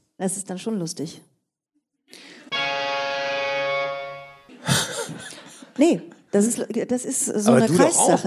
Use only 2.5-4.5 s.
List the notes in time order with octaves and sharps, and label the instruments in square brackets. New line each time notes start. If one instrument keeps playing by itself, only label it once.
[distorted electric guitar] C#5 F5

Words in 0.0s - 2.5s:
Das ist dann schon lustig.